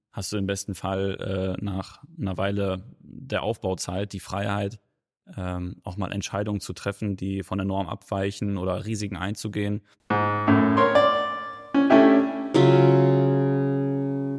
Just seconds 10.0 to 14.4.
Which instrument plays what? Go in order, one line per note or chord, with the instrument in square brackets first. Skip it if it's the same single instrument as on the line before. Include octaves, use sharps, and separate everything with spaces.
[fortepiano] G#2
F#2 A2
A#4 C#5 C6
D5
C#4
A3 C#4 D4 E4 G4
[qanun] C#3 F#3 F4 E5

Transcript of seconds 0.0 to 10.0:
hast du im besten Fall äh, nach einer Weile der Aufbauzeit die Freiheit, ähm, auch mal Entscheidungen zu treffen, die von der Norm abweichen oder Risiken einzugehen,